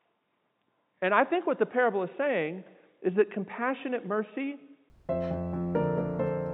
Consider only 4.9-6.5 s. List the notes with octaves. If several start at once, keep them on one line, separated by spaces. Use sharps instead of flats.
F2 C5 E5
F2
F2
D3 A#4 D5
D3 A#4 D5
D3 A4 C5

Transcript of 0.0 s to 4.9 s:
And I think what the parable is saying is that compassionate mercy